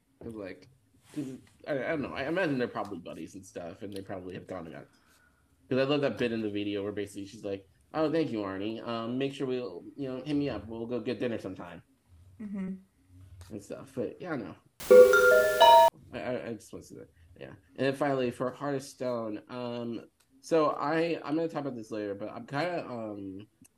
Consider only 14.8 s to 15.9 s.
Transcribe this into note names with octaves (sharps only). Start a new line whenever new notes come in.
G4 G#4 B4
F6
D#5
E5 A#5